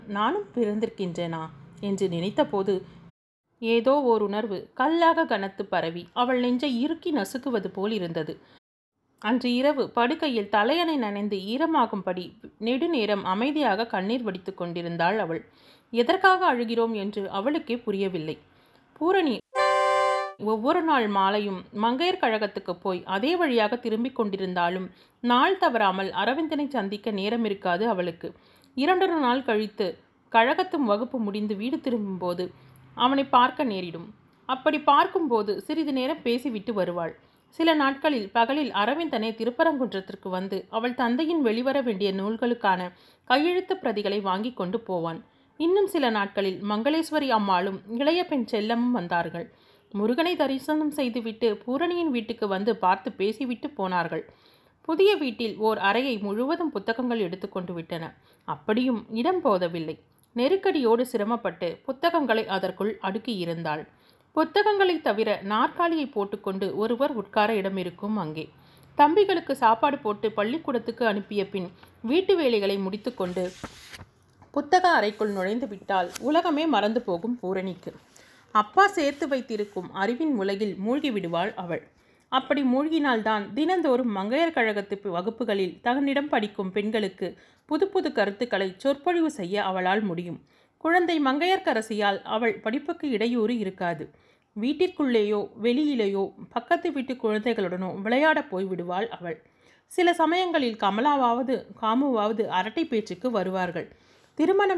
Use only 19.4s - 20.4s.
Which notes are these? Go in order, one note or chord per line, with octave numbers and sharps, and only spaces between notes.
G4 C5 D5